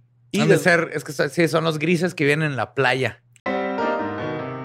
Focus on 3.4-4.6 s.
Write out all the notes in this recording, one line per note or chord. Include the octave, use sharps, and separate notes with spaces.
G3 C4 C5 F#5 B6
A#3 D4 D#4 G4 A#4
G#2
B2 D#3
C3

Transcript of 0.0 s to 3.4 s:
Y de ser, es que son- sí, son los grises que vienen en la playa.